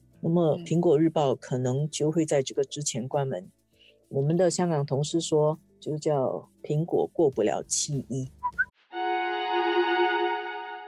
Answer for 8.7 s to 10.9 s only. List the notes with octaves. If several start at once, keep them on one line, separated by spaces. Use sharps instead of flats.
F4 G#4 F#5 A#5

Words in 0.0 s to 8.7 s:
那么，苹果日报可能就会在这个之前关门。我们的香港同事说，就叫苹果过不了七一。